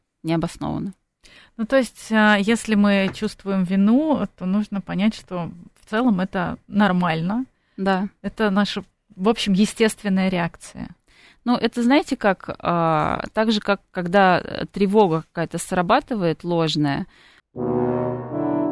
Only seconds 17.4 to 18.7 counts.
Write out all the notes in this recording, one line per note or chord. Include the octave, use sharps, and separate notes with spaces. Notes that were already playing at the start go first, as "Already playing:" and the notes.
D#2 B2
B2 D3 F#3 D4 E4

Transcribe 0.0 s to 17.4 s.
не обоснованно. Ну, то есть, э, если мы чувствуем вину, то нужно понять, что в целом это нормально. Да. Это наша, в общем, естественная реакция. Ну, это знаете как, а, так же, как когда тревога какая-то срабатывает ложная,